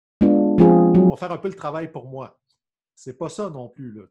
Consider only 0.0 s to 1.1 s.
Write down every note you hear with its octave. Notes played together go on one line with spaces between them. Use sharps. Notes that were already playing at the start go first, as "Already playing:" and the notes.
G#3 B3 D4 F4
F3 G#3 C4 F4 G#4
F#3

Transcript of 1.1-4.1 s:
va faire un peu le travail pour moi. C'est pas ça non plus. Là.